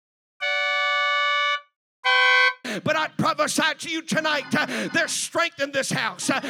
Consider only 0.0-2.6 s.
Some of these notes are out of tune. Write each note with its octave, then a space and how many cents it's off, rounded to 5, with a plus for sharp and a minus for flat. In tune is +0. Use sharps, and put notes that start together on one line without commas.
D5 -25 F#5 +0
B4 +35 G5 -25 C#6 -25